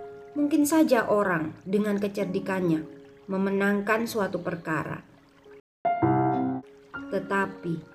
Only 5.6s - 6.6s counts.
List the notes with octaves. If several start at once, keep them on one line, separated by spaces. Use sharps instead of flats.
F5
C2
C4